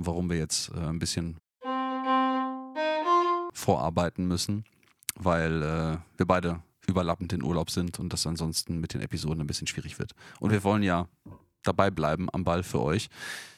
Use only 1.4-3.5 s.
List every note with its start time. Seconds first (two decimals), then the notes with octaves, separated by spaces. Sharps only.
1.62 C4
2.05 C4
2.76 D#4
3.04 F4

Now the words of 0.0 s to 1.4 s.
warum wir jetzt ein bisschen